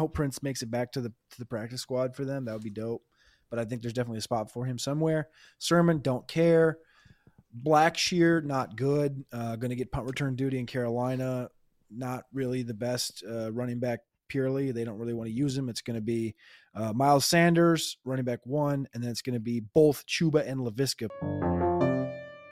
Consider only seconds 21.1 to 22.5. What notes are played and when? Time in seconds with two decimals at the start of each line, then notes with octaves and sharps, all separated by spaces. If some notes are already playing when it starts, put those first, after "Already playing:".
Already playing: C#5
21.21 G1
21.42 F2
21.61 F3
21.80 C3 D5